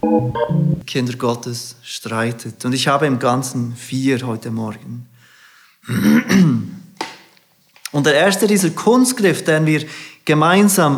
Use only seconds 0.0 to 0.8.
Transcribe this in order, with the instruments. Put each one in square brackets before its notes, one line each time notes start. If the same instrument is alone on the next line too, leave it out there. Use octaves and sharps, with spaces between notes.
[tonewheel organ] A3 D#4 B4 G#5
B2
A#4 D5 A#5 C6 G6 G#6
D3 F3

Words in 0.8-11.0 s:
Kinder Gottes, streitet. Und ich habe im Ganzen vier heute Morgen. Und der erste dieser Kunstgriff, den wir gemeinsam